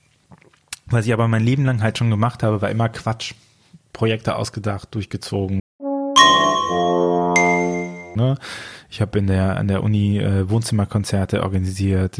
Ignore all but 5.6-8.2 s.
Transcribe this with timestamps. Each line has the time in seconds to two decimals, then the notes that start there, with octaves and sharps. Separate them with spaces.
5.81 C#4
6.16 D2 G2 E3 C6 C#6 A#6
6.68 F2
7.36 C7